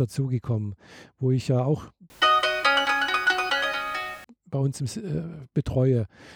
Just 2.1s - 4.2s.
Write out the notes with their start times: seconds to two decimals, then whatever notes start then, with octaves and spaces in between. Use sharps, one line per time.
2.22 F#4 D#5 D#6
2.43 F#4 D#5 D#6
2.65 C#4 D#6
2.77 F#6
2.87 C#4 D#6
3.01 F#6
3.08 F#4
3.14 D#6
3.27 F#4 F#6
3.38 D#6
3.51 C#4 F#6
3.62 D#5 D#6
3.73 C#4
3.95 F#4